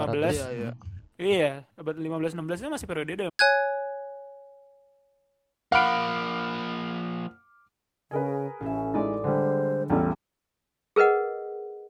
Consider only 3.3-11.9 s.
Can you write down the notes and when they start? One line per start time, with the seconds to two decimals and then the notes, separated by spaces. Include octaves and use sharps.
3.39 C#5 G#5 F#6 G#6
5.72 F3 A#3 F5 F#5 B5 D6 F6 D7
8.11 C#3 G#4 A#4 B4
8.61 A1 C#4 E5
8.94 G#3 D#4 E4 D5 D#6 A6
9.24 D3 G3 G#3 C5
9.90 A1 E2 G3 C#4 F4 A4
10.96 G#4 A#4 B4 D#5 F#5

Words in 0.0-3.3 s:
10 iya iya Iya, abad 15-16 itu masih periode Edo.